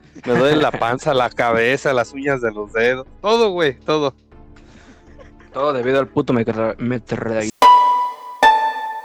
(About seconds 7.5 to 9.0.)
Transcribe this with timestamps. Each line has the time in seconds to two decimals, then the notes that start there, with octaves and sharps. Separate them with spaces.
7.62 B5
8.43 A5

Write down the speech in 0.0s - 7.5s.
Me duele la panza, la cabeza, las uñas de los dedos. Todo, güey, todo. Todo debido al puto Metroid.